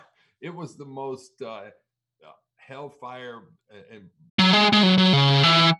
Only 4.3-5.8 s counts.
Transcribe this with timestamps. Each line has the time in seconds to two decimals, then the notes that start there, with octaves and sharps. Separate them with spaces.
4.39 F#3
4.53 G#3
4.73 G#3
4.83 F#3
4.98 F#3
5.13 C#3
5.43 E3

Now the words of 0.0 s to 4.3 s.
it was the most. Uh, hellfire and